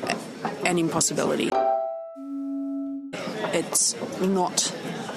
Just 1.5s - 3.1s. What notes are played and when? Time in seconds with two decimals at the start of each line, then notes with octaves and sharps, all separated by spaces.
1.52 G4 E5 G5
2.16 C#4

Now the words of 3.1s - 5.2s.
It's not